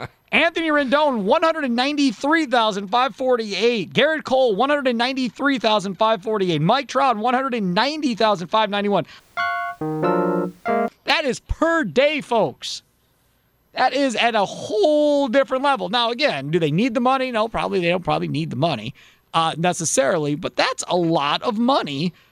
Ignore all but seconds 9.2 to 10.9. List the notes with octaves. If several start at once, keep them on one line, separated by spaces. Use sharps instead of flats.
F5 C#6 F#6
D#3
F3 F#3 D4 F4 A#4 E6
G#3 A#3 E5 F5